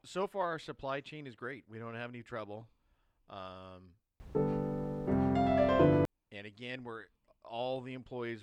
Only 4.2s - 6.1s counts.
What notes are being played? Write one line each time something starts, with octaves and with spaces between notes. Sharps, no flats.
D3 G3 B3 A4
F2 C3 G3
F5
E5
D5
C5
G2 D3 F3 B3 E4 B4